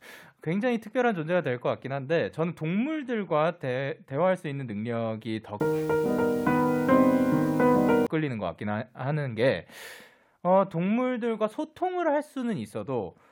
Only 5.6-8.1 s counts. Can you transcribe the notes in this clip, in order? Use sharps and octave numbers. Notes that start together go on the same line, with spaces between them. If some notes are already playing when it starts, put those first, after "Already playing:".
D#3 A#4
A#4
G3 B3 D#4
A#4
D#3 B3 B4
G3 B3 C4 D#4 C5
D#3
B3 B4
G3 B3 D#4
A#4